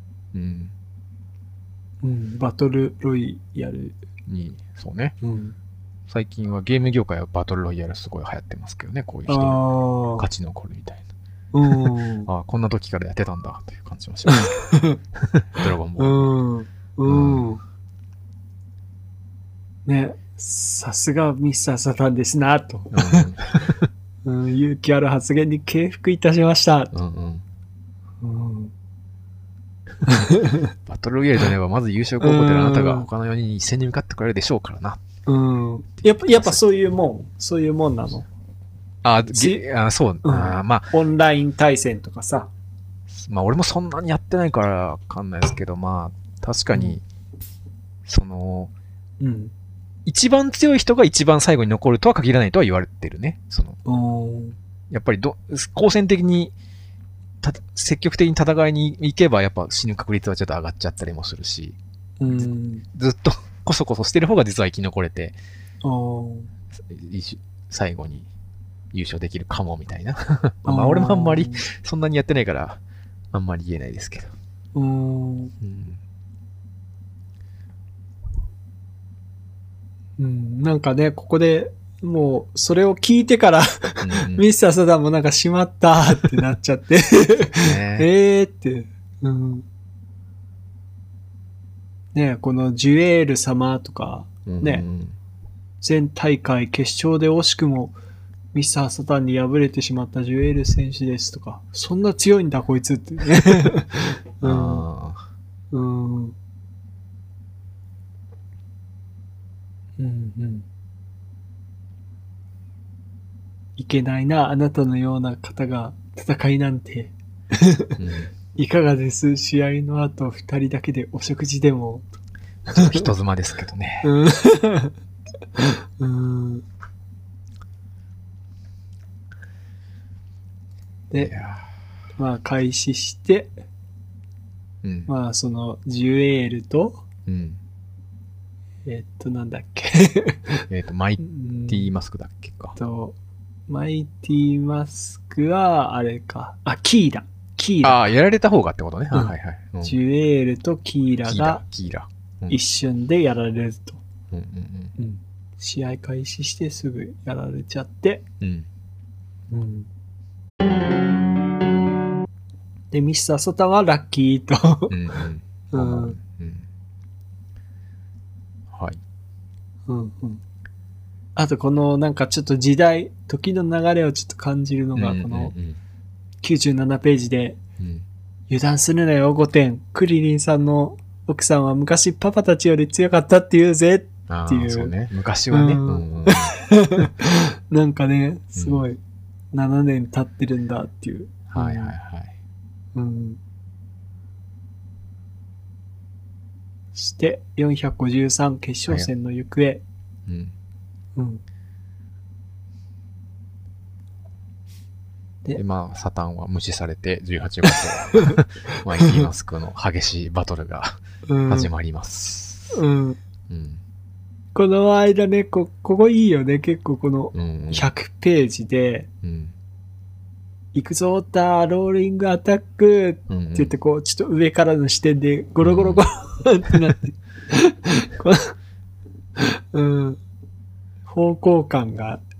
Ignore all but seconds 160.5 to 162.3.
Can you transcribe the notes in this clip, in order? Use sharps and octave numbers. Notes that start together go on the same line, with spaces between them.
F2 G3
F#3
C#3 F3
F#3
F#2
D3
F#2 F#3
D3